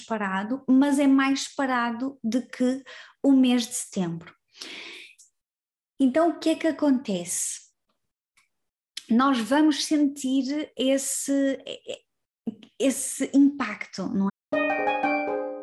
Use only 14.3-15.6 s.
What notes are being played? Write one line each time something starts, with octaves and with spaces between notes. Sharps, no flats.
D4 D#5
G5
G#4 C5
G#5
D4 G5
G#4 C5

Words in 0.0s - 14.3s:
parado, mas é mais parado do que o mês de setembro. Então, o que é que acontece? Nós vamos sentir esse, esse impacto, não